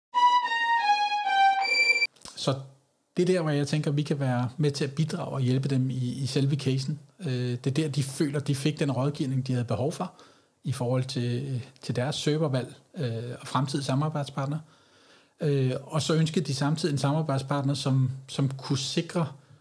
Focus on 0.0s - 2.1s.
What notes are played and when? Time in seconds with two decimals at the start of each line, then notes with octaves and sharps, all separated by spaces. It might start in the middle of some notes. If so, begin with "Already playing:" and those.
0.15 B5
0.44 A#5
0.81 G#5
1.26 G5
1.64 D7